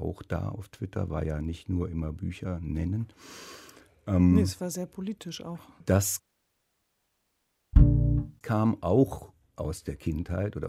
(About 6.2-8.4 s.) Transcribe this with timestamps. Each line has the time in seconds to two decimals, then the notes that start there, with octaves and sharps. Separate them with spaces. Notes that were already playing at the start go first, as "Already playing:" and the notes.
7.76 A#1 D3